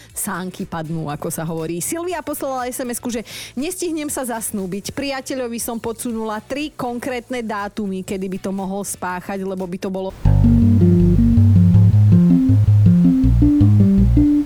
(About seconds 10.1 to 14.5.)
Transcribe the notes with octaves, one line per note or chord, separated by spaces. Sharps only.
G1
A#3
G2
F3
G1
A#3
G2
F3
G#2
G#2
F3
C4
G#2
G#2
F3
C4
A#1
D4
G#2
G3
A#1
D4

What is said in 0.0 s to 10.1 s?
sánky padnú, ako sa hovorí. Silvia poslala sms že nestihnem sa zasnúbiť. Priateľovi som podsunula tri konkrétne dátumy, kedy by to mohol spáchať, lebo by to bolo